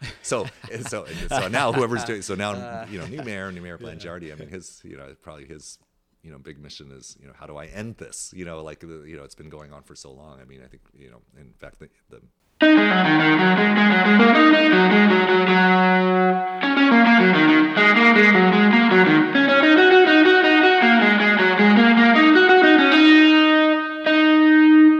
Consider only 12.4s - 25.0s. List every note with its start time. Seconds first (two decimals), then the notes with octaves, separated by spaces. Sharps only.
12.62 D#4
12.77 G#3
12.91 F#3
13.05 D#3
13.20 D#3
13.39 F#3
13.58 G#3
13.77 G#3
13.91 F#3
14.05 G#3
14.19 A#3
14.35 D#4
14.53 D#4
14.72 F#3
14.91 G#3
15.10 F#3
15.29 F#3
15.48 F#3
16.63 C#4
16.77 C#4
16.91 A#3
17.06 A#3
17.20 F#3
17.34 D#3
17.49 D#3
17.77 G#3
17.96 A#3
18.16 G#3
18.35 F#3
18.53 G#3
18.73 A#3
18.91 F#3
19.07 D#3
19.35 C#4
19.49 C#4
19.63 D#4
19.78 F#4
19.91 F#4
20.07 D#4
20.25 F#4
20.44 D#4
20.63 F#4
20.82 A#3
21.02 G#3
21.20 G#3
21.39 F#3
21.59 G#3
21.77 A#3
21.97 A#3
22.15 D#4
22.35 F#4
22.49 F#4
22.63 D#4
22.78 C#4
22.92 D#4
24.06 D#4